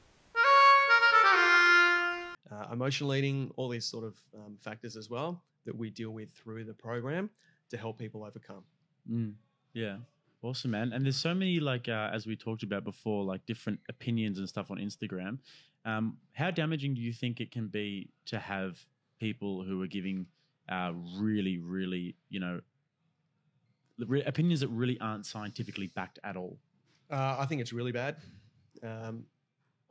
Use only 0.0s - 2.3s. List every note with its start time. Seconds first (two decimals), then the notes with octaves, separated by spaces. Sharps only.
0.36 A#4
0.44 C#5
0.89 A#4
1.00 A#4
1.12 A4
1.24 G4
1.35 F4